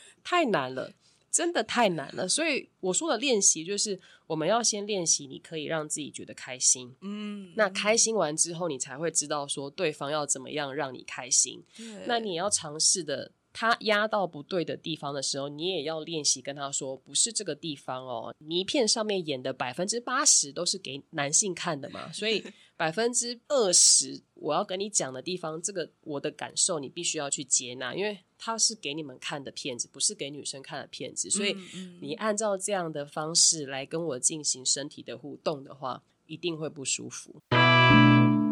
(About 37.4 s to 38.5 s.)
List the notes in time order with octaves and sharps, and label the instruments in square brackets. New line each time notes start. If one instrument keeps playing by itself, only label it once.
[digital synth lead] B2 [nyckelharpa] E4 D6
[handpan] A3 D4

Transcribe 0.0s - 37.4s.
太难了，真的太难了。所以我说的练习，就是我们要先练习，你可以让自己觉得开心。嗯，那开心完之后，你才会知道说对方要怎么样让你开心。那你要尝试的。他压到不对的地方的时候，你也要练习跟他说：“不是这个地方哦，泥片上面演的百分之八十都是给男性看的嘛， 所以百分之二十我要跟你讲的地方，这个我的感受你必须要去接纳，因为他是给你们看的片子，不是给女生看的片子，所以你按照这样的方式来跟我进行身体的互动的话，一定会不舒服。